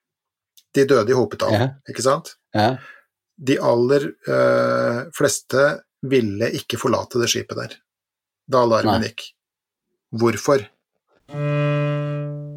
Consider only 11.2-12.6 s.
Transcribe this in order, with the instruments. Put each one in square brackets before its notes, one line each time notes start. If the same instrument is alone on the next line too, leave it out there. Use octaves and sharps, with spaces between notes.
[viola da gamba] D3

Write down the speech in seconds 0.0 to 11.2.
De døde i hopetall, Ja. ikke sant? ja. de aller fleste ville ikke forlate det skipet der da alarmen Nei. gikk. Hvorfor?